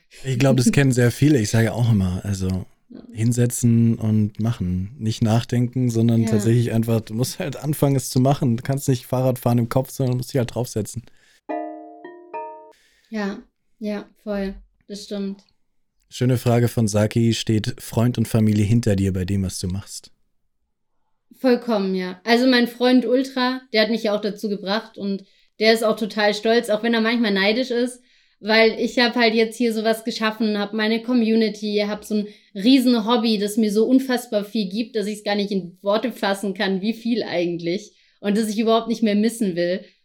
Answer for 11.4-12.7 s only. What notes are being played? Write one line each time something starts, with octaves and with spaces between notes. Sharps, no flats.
D#4 A4 D5 D#5 F5 B5
F4
A4 D#5 A#5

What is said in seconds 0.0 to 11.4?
Ich glaube, das kennen sehr viele. Ich sage auch immer, also hinsetzen und machen. Nicht nachdenken, sondern ja. tatsächlich einfach, du musst halt anfangen, es zu machen. Du kannst nicht Fahrrad fahren im Kopf, sondern musst dich halt draufsetzen.